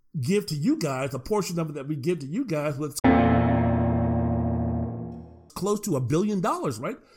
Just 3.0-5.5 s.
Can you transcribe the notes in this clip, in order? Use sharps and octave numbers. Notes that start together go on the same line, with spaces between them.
E2 A#2 C4 F4 A4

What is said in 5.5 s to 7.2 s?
close to a billion dollars, right?